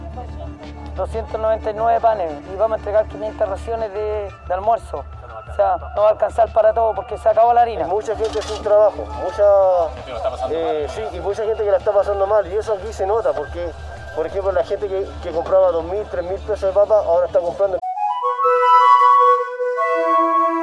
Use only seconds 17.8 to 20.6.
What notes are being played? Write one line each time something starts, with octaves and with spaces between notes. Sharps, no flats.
F#5
G#5
B5
B4 C#6
B4 E6
B5 E6
B4 C#6
B4 C#6
B4
B4
B4
E5 C#6
E4
E4
E4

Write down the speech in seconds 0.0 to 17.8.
299 panes y vamos a entregar 500 raciones de almuerzo. O sea, no va a alcanzar para todo porque se acabó la harina. Hay mucha gente sin trabajo, mucha, eh, sí, y mucha gente que la está pasando mal. Y eso aquí se nota porque, por ejemplo, la gente que, que compraba 2.000, 3.000 pesos de papa ahora está comprando